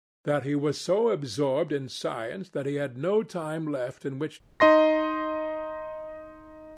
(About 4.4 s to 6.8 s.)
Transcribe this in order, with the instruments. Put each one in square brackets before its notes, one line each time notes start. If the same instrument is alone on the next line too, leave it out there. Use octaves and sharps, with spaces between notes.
[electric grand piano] D#4 D#5 C6 A#6